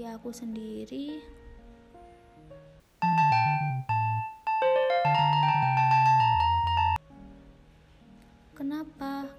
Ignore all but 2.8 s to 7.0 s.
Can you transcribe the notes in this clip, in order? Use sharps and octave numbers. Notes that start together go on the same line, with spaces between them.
F3 A5
E3
A5
D3
A#2 G5
D3
D3
C3
A2 A5
A5
C5
D5
F5
D3 A5
A#5
D3 A5
A#5
G5
A5
D3
C3 G5
A5
A5
A5
A#2 A#5
E2
A#5
F2
F2 A#5
A5